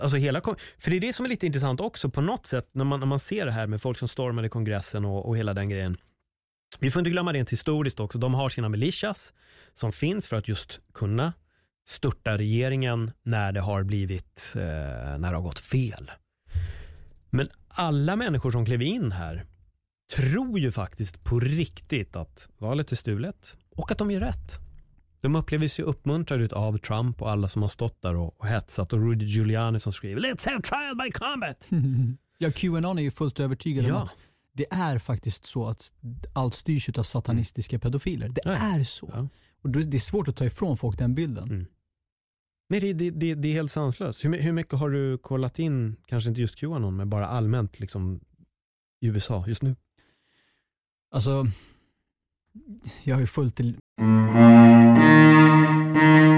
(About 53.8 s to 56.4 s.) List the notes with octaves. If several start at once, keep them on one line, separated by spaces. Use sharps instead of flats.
A2
A#2
D#3
D#3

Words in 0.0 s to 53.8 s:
Alltså hela, för det är det som är lite intressant också på något sätt när man, när man ser det här med folk som stormade kongressen och, och hela den grejen. Vi får inte glömma rent historiskt också, de har sina militias som finns för att just kunna störta regeringen när det har blivit, eh, när det har gått fel. Men alla människor som klev in här tror ju faktiskt på riktigt att valet är stulet och att de gör rätt. De upplever sig uppmuntrade av Trump och alla som har stått där och, och hetsat och Rudy Giuliani som skriver “Let's have trial by combat”. Ja, Qanon är ju fullt övertygad om Ja. att det är faktiskt så att allt styrs av satanistiska pedofiler. Det Ja. är så. Ja. Och det är svårt att ta ifrån folk den bilden. Mm. Nej, det, det, det, det är helt sanslöst. Hur, hur mycket har du kollat in, kanske inte just Qanon, men bara allmänt liksom, i USA just nu? Alltså, jag har ju följt